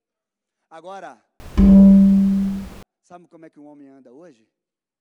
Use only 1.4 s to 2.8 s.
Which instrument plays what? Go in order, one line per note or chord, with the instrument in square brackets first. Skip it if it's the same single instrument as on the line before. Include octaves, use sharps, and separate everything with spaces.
[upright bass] G3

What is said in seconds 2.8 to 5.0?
sabe como é que um homem anda hoje?